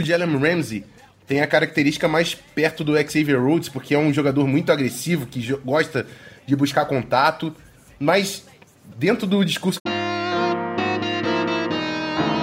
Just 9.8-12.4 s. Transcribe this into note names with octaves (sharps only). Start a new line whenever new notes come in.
G#2 F4
F3 A#3
G#2 F#4
F4
F3 A#3 E4
E4
E1 D#4
D#2 C#3 E3 A3